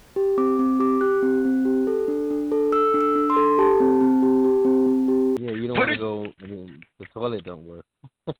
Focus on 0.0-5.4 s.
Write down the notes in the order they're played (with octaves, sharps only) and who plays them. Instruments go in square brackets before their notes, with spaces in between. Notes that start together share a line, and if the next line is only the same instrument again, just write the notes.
[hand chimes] G4
C4 D6
C4 D6
G4 D6
G4 F#6
C4
C4
G4
A4
D4
D4
A4
A4 E6
D4
E6
D4
C6
A4
G4 A5
C4
C4
G4
G4
C4
C4
G4